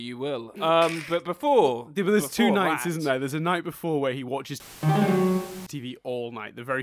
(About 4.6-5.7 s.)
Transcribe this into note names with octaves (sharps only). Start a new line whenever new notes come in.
D#3
G4
G#3
G3
F#3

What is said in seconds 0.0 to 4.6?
you will. Um, but before, Yeah, but there's two before nights, that- isn't there? There's a night before where he watches